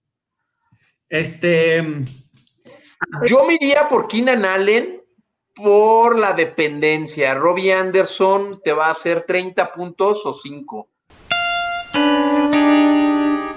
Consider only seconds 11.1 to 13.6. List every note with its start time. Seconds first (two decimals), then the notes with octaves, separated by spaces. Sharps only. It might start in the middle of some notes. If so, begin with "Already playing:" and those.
11.32 F5
11.94 C#4 D4 B4
12.53 D#4 G4 G#4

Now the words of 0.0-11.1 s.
Este. Yo me iría por Keenan Allen por la dependencia. Robbie Anderson te va a hacer 30 puntos o 5.